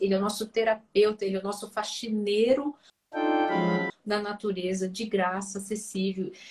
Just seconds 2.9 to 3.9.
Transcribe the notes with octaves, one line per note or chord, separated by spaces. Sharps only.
D4 D#4 F4 A4 G5
F3 F#3 G#3 C#4 F5 B5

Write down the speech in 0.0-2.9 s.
Ele é o nosso terapeuta, ele é o nosso faxineiro